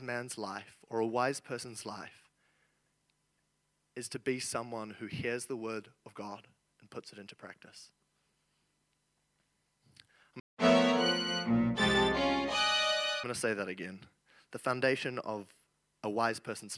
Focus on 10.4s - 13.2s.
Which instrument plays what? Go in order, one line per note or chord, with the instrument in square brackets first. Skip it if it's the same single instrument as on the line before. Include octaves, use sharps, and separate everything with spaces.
[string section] F3 A3 B3 A#4 C#5 E5
F3 F#6
B1 A#2
C2 F2 G#3 G4 A4 A6
C#4 F4
D5 D#5 G#5 D#6 F#6